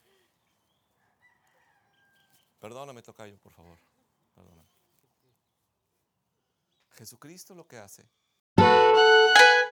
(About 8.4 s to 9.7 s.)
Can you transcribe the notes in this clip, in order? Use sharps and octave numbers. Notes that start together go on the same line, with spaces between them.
F#4 A4 B4
F#5 F#6
B4 G#5